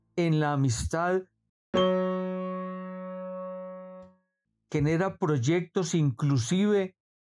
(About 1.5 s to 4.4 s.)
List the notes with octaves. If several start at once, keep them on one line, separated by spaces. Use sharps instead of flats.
F#3 C#5 G7